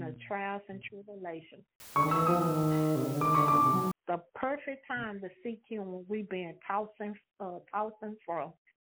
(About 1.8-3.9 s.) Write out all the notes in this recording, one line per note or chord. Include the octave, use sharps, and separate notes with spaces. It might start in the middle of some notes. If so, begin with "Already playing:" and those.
D3 C#6
D#3
E3 E6
F3 D#6
E3
D#3
C3
C#3
D3
D#3 D6
D3 C#6
D3 D6
C3
F#3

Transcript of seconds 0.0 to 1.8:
the trials and tribulation.